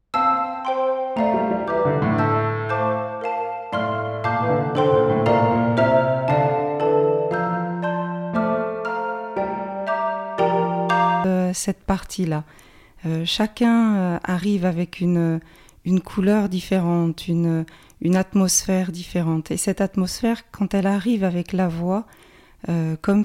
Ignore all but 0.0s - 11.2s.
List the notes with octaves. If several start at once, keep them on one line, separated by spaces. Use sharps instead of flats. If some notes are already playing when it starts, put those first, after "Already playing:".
C4 F5 A5 E6
C5 G5 C6
A3 D5 F5 A#5
G3
G3
E3 E5 A#5 D6 G6
D3
A2
E5 A5 E6 G6
C5 F5 A5 D6 G6
A#4 F5 A5
A2 D5 F5 C6 F6
A#2 F5 A5 D6 G6
E3
D3
D3 A4 C5 G5 C6
A#2
A2
A#2 A#4 D5 F5 A#5
A#2
C3 C5 E5 A#5 F6
D3 D5 F5 A5
E3 A4 D5 A5
F3 F5 A#5 E6 G6
D5 A5 C6 G6
A3 C5 E5 A5 D6 F6
C5 F5 A#5 F6
G3 D5 G5 A#5
E5 A#5 D6 G6
F3 G4 A#4 D5 G5 A#5
F5 A#5 D6 G6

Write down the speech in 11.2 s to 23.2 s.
euh, cette partie-là. Euh, chacun euh, arrive avec une, une couleur différente, une, une atmosphère différente. Et cette atmosphère, quand elle arrive avec la voix, comme